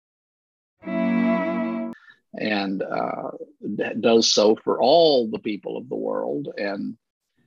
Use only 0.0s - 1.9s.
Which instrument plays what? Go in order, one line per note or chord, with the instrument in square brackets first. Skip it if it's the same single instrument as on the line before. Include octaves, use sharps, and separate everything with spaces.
[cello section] F#3 A#3 C#4 E4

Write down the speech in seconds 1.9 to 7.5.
and uh, does so for all the people of the world, and